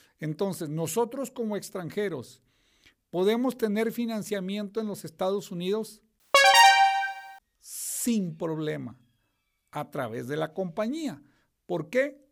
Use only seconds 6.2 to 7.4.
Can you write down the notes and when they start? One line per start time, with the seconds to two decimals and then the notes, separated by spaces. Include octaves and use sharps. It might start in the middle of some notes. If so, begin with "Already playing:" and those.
6.34 C#5
6.44 G5
6.54 A#5
6.63 G5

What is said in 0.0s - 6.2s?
Entonces, nosotros como extranjeros podemos tener financiamiento en los Estados Unidos